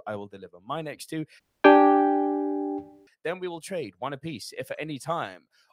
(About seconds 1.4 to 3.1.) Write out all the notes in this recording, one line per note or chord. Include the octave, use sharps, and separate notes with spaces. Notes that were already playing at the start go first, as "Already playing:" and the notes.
D4 G4 G5 G#5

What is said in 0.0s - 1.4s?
I will deliver my next two.